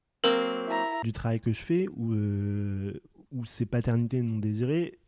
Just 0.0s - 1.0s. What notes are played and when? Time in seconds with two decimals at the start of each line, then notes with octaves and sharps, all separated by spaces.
0.24 F#3 A#3 C4 A#4
0.68 E4 A#5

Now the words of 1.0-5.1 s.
du travail que je fais, où ces paternités non désirées,